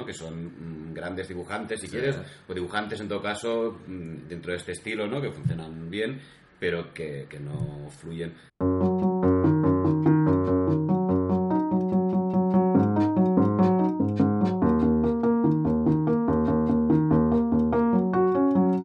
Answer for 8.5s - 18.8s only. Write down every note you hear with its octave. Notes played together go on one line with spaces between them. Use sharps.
F#2
F#3
F#3
F#2
D#3
F#2
D#3
D#3
F#2
F#2
D#3
F#3
F#2
F#3
D#4
F#3
F#3
F#3
F#3
F#3
G#2
D#4
F#3
G#2
F#3
D#4
G#2
G#2
F#3
D#2
D#2
A#3
A#3
D#3
D#2
D#3
A#3
D#2
D#2
D#2
D#3
D#2
A#3
D#2
A#3
F#3
F#4
C#4
F#3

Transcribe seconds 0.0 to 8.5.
Que son mm, grandes dibujantes, si quieres, o dibujantes en todo caso, mm, dentro de este estilo, ¿no? Que funcionan bien, pero que, que no fluyen.